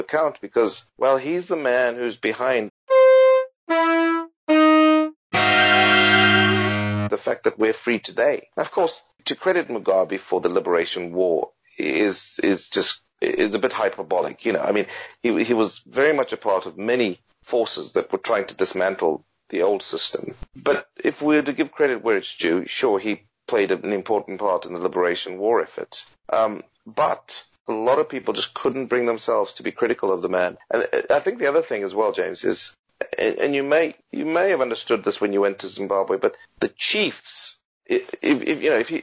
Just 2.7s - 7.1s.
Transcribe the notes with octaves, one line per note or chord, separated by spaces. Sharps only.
C5
E4
D#4
G#2 D#4 F#4 E5 F5 F6 G6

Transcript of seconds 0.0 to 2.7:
account because, well, he's the man who's behind